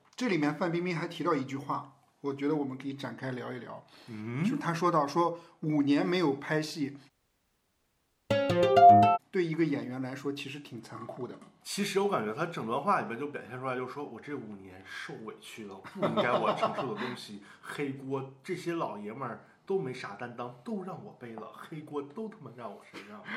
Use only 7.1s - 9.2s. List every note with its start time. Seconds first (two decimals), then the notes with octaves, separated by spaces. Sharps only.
8.30 C#4
8.49 F3
8.63 G4
8.76 F5
8.89 G#2
9.02 A4